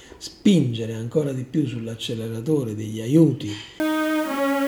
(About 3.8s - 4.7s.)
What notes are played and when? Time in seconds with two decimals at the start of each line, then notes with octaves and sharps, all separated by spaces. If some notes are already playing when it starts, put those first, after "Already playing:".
Already playing: D#4
4.30 C#4